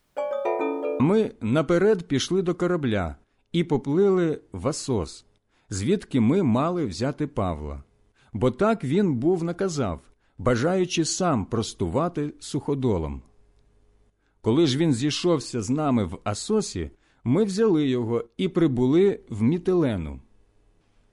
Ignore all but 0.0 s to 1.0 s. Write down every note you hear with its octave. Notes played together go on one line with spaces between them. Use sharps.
C5 D5 G#5 C#6
C#5 D#6
F4 A4 B4 E5 F#5 G#5
C#4 E4 A4 D#6
A4 B4 D5